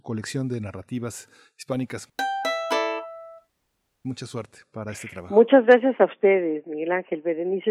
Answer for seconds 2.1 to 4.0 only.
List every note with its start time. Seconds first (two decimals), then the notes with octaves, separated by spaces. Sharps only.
2.19 G5
2.45 E5
2.71 E4 A4 D5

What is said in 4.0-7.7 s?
Mucha suerte para este trabajo. Muchas gracias a ustedes, Miguel Ángel Berenice.